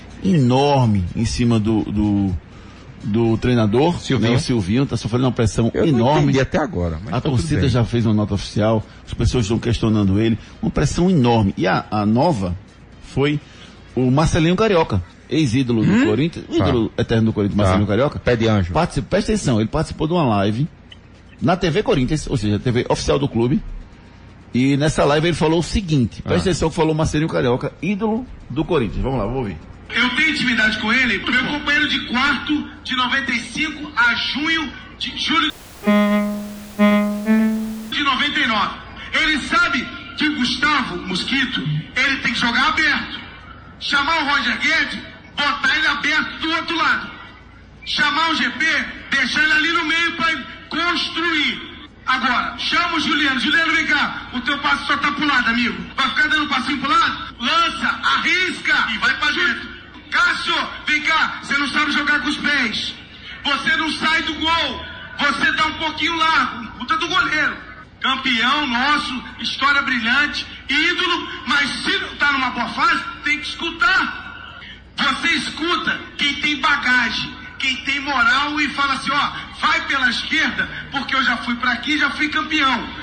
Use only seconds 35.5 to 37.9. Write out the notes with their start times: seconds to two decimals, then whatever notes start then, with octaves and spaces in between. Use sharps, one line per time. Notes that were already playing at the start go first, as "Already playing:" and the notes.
35.84 G#3
36.79 G#3
37.26 A3